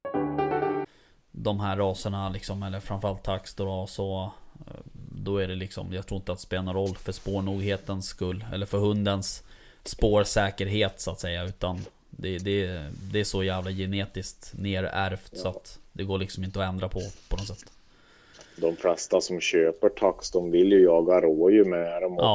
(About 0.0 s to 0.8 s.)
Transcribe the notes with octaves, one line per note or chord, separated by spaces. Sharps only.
C#5
D2 D3 G4 B4
G4
F#4 A4
D3 G4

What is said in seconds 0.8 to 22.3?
de här raserna liksom, eller framförallt tax då, så eh, då är det liksom, jag tror inte att det spelar någon roll för spårnoghetens skull, eller för hundens spårsäkerhet så att säga, utan det, det, det är så jävla genetiskt nerärvt så att det går liksom inte att ändra på på något sätt. De flesta som köper tax, de vill ju jaga rådjur med dem Ja.